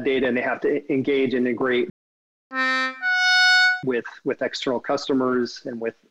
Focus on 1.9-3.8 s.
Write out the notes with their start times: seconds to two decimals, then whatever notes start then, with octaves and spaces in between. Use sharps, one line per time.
2.54 C4
3.04 F#5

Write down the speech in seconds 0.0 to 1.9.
data, and they have to engage and integrate